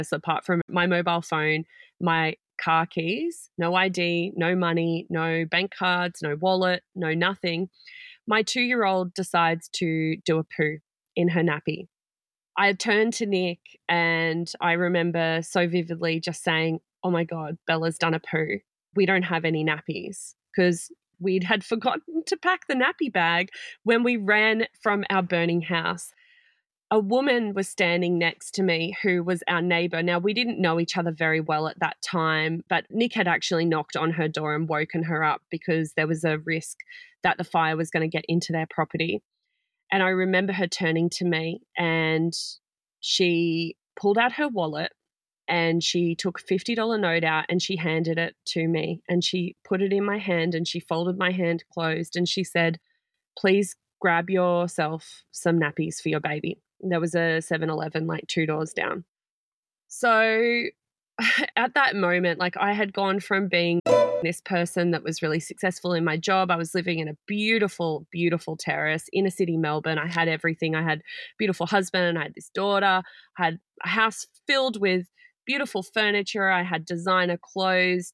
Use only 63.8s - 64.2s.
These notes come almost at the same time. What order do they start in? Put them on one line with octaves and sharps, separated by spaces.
E5 B4 D5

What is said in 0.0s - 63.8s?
us apart from my mobile phone, my car keys, no ID, no money, no bank cards, no wallet, no nothing. My two year old decides to do a poo in her nappy. I turned to Nick and I remember so vividly just saying, Oh my God, Bella's done a poo. We don't have any nappies because we'd had forgotten to pack the nappy bag when we ran from our burning house. A woman was standing next to me who was our neighbor. Now, we didn't know each other very well at that time, but Nick had actually knocked on her door and woken her up because there was a risk that the fire was going to get into their property. And I remember her turning to me and she pulled out her wallet and she took a $50 note out and she handed it to me and she put it in my hand and she folded my hand closed and she said please grab yourself some nappies for your baby. There was a 7-eleven like two doors down. So at that moment like i had gone from being